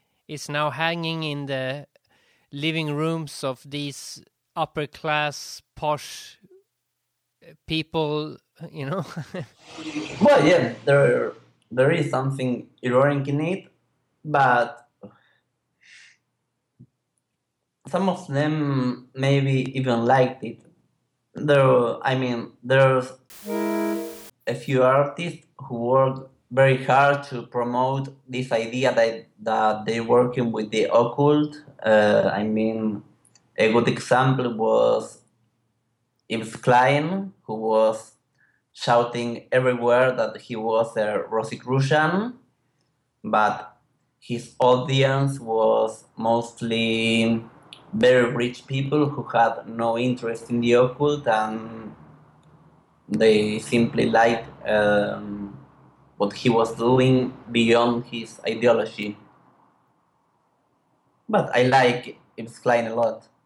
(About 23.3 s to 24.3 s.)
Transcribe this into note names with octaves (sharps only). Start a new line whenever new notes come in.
G#3 E4 A#4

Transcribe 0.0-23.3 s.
is now hanging in the living rooms of these upper class posh uh, people you know well yeah there there is something ironic in it but some of them maybe even liked it. There, I mean, there's